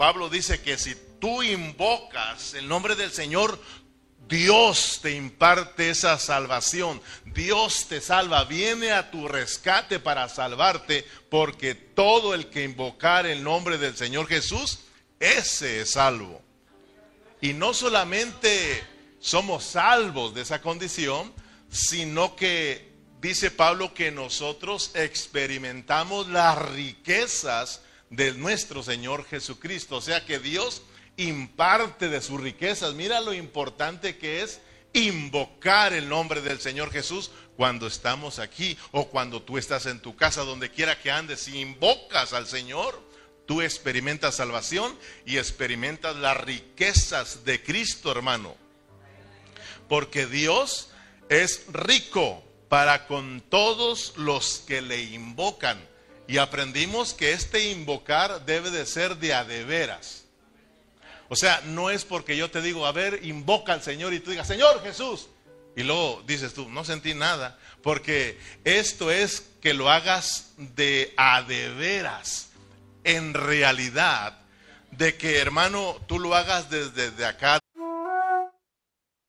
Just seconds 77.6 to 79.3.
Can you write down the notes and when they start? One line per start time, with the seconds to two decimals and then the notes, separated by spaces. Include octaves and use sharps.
77.77 E4
78.05 F#4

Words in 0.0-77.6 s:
Pablo dice que si tú invocas el nombre del Señor, Dios te imparte esa salvación, Dios te salva, viene a tu rescate para salvarte, porque todo el que invocar el nombre del Señor Jesús, ese es salvo. Y no solamente somos salvos de esa condición, sino que dice Pablo que nosotros experimentamos las riquezas de nuestro Señor Jesucristo. O sea que Dios imparte de sus riquezas. Mira lo importante que es invocar el nombre del Señor Jesús cuando estamos aquí o cuando tú estás en tu casa, donde quiera que andes, si invocas al Señor, tú experimentas salvación y experimentas las riquezas de Cristo, hermano. Porque Dios es rico para con todos los que le invocan. Y aprendimos que este invocar debe de ser de a de veras. O sea, no es porque yo te digo, a ver, invoca al Señor y tú digas, Señor Jesús. Y luego dices tú, no sentí nada. Porque esto es que lo hagas de a de veras. En realidad, de que hermano, tú lo hagas desde acá,